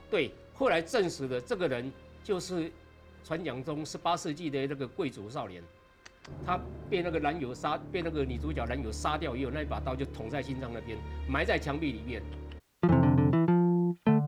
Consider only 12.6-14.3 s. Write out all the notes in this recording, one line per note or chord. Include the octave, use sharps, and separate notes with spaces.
F3
F2 C3 E3
D3
D3
E3
F3
D3 A3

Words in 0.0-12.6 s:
对，后来证实了，这个人就是传讲中十八世纪的那个贵族少年。他被那个男友杀，被那个女主角男友杀掉，以后那一把刀就捅在心脏那边，埋在墙壁里面。